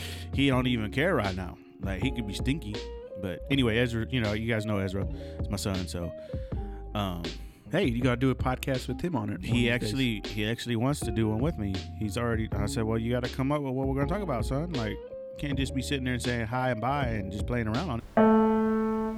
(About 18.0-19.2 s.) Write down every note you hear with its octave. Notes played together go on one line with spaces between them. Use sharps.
A3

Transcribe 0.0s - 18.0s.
he don't even care right now. Like he could be stinky, but anyway, Ezra, you know, you guys know Ezra, it's my son, so um, Hey, you gotta do a podcast with him on it. he these days. actually he actually wants to do one with me. He's already. I said, well, you got to come up with what we're gonna talk about, son. Like, can't just be sitting there and saying hi and bye and just playing around on